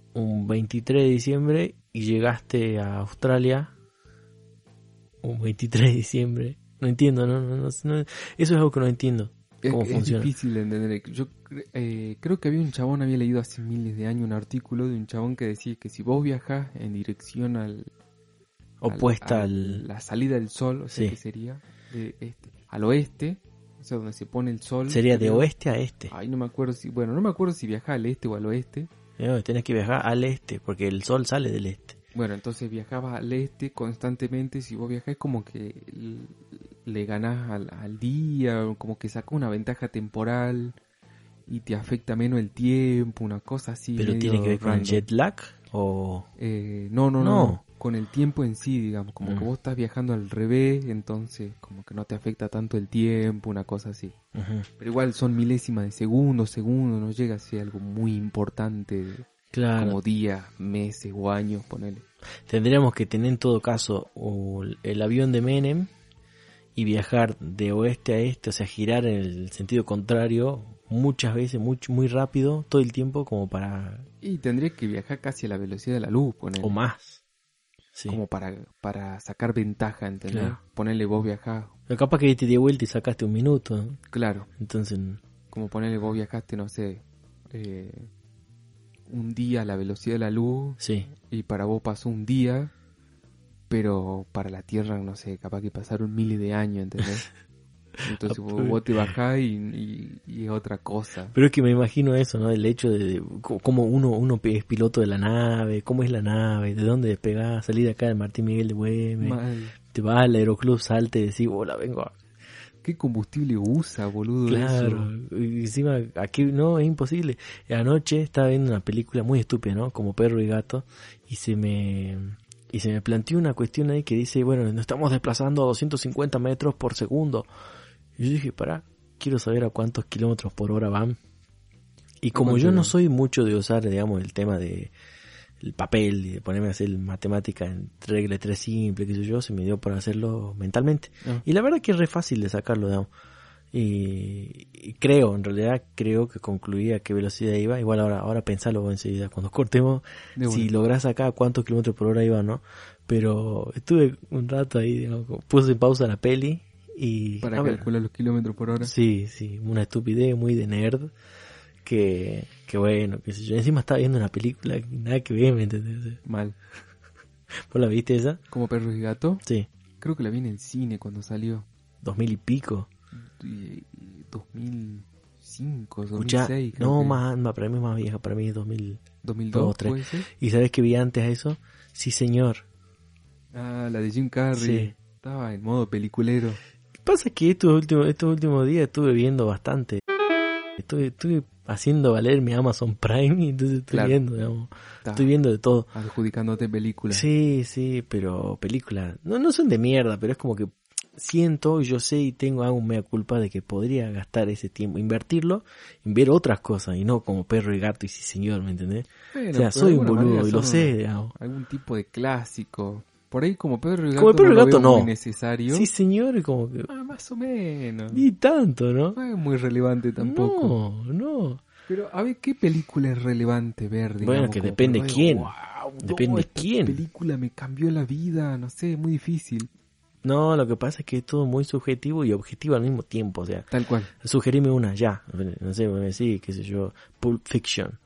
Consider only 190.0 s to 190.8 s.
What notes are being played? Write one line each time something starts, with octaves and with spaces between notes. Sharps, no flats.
G4
G#4
E4